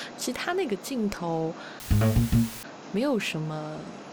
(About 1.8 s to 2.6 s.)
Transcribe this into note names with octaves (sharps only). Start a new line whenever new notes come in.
G#2
A2
A#2
A#2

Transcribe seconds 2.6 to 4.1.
没有什么，